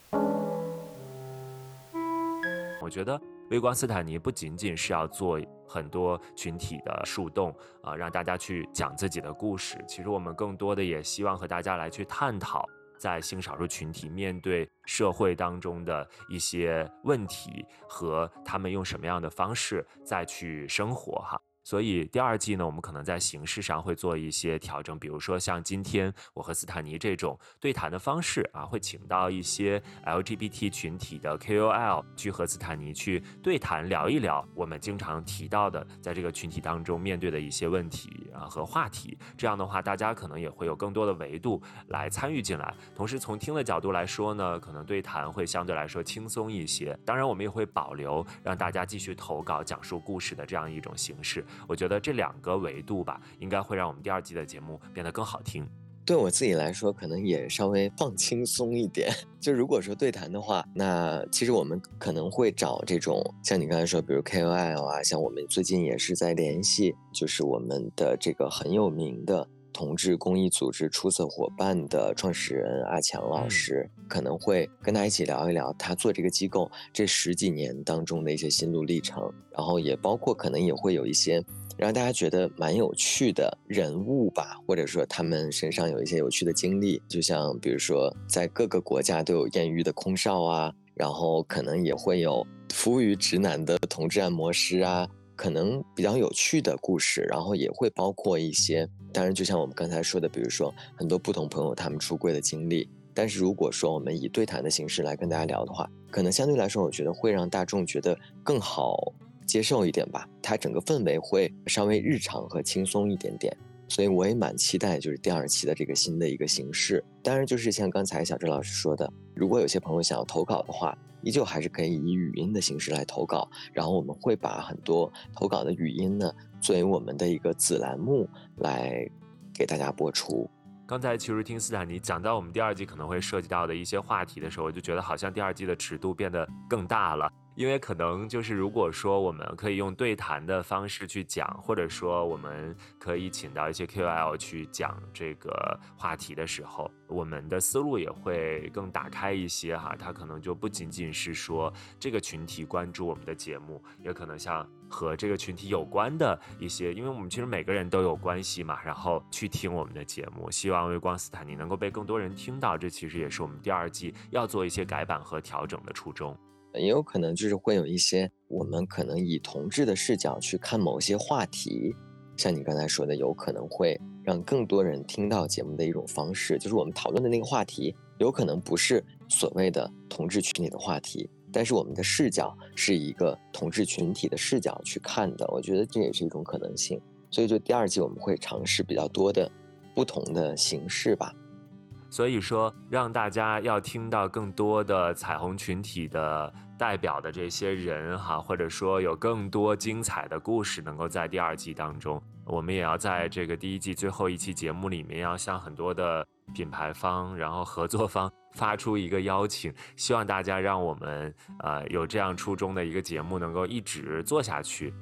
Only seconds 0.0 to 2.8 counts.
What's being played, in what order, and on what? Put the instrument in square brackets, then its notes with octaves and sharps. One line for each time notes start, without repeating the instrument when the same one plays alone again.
[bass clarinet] E3 [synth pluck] G#3 C#4 D4
[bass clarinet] C3
E4
[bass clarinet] F3 [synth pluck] G#6